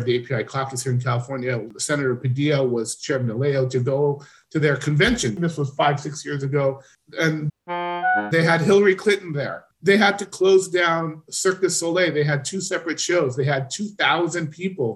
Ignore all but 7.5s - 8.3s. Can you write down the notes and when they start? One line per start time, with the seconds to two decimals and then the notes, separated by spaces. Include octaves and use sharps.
7.68 F3
8.02 F#5
8.16 G#2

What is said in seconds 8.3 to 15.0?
they had Hillary Clinton there. They had to close down Cirque du Soleil. They had two separate shows. They had 2,000 people,